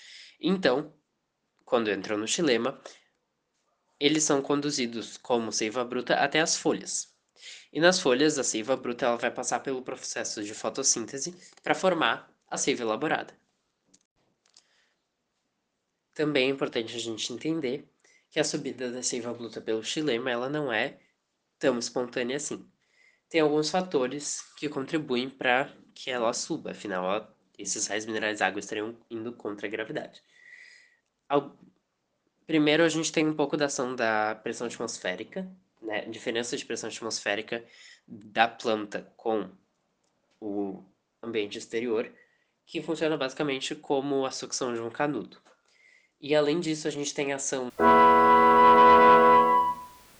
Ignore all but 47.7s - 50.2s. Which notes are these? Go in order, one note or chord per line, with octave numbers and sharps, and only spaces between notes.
E2 A#3 B4 C#5 E5 B5